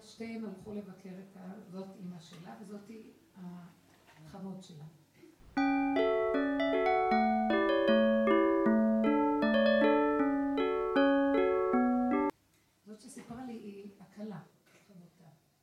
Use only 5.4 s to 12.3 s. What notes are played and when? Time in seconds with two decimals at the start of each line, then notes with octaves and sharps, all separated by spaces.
5.57 C#4 G5
5.96 F#4 A4 E5
6.34 C#4 D5
6.60 E5
6.73 F#4 A4
6.86 F#5
7.11 A3 F#5
7.50 E4 G4 D5
7.69 C#5
7.88 A3 C#5
8.27 E4 G4
8.66 A3
9.04 D4 A4
9.42 A3 D5
9.54 C#5
9.66 D5
9.81 D4 A4
10.19 C#4
10.58 F#4 A4
10.96 C#4 C#5
11.34 F#4 A4
11.73 B3
12.11 D4 G4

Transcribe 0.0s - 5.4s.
שתיהן הלכו לבקר את ה... זאת אימא שלה, וזאת החמות שלה.